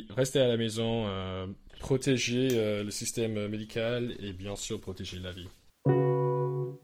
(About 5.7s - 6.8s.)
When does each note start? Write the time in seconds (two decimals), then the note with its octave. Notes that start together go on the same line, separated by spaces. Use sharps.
5.86 C#3 F#4 B4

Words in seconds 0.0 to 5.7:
rester à la maison, protéger euh, le système médical et bien sûr protéger la vie.